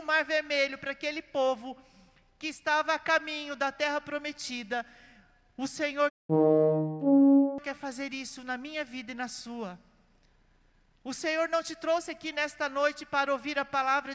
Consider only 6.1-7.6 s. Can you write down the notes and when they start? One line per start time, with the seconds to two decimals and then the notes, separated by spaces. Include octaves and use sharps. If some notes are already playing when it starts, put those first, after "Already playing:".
6.31 D#3
7.02 C#4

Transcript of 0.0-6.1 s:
o mar vermelho para aquele povo que estava a caminho da terra prometida. O Senhor